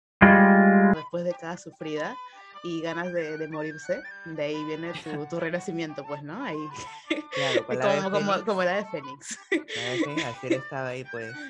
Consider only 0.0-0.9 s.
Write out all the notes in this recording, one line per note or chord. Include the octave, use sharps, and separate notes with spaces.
G3 G#3 F4